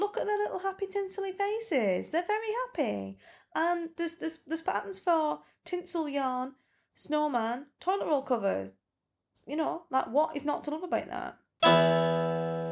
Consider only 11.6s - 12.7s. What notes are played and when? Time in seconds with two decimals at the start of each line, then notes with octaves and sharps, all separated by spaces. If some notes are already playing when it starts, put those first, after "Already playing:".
11.63 E2 B3 E4 E5